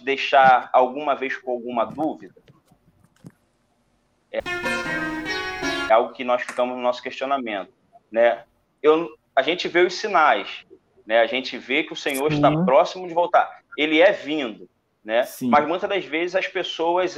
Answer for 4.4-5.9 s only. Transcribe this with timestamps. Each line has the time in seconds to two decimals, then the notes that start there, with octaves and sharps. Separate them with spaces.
4.46 F4
4.63 A#3 F4 C5
4.85 E2 D#4
5.25 F#4 G#4
5.62 C#4 E4 F4